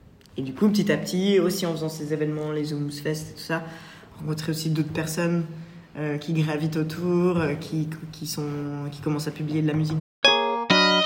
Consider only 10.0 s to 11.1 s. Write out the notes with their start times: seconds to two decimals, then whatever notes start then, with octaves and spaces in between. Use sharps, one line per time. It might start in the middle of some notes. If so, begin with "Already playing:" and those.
10.25 A#3 G#4 C#5 G#5
10.70 F#3 D4 F#4 D#5 B5 F6